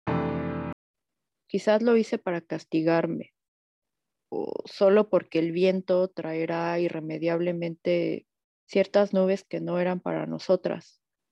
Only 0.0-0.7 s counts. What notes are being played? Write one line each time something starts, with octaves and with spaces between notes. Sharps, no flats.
F2 C3 E3 A3 D4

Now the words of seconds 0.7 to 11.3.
Quizás lo hice para castigarme, o solo porque el viento traerá irremediablemente ciertas nubes que no eran para nosotras,